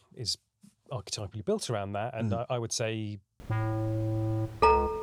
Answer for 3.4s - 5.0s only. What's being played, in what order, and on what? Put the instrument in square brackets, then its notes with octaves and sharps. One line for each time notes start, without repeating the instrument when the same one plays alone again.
[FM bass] A2
[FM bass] C#2 [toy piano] A4 A#5